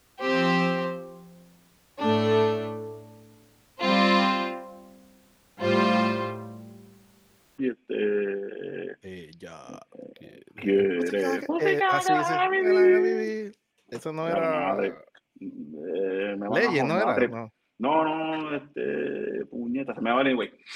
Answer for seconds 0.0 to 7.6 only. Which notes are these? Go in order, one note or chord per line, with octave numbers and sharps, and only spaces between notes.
F3 C4 G4 C5
A2 A3 D4
G3 C4 F4 C5
A2 G3 F4 C5